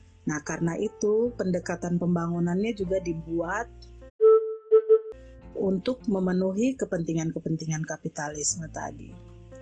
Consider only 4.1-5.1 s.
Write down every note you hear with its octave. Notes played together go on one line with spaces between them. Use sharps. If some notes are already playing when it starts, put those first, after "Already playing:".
A4
A4
A4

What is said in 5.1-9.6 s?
untuk memenuhi kepentingan-kepentingan kapitalisme tadi.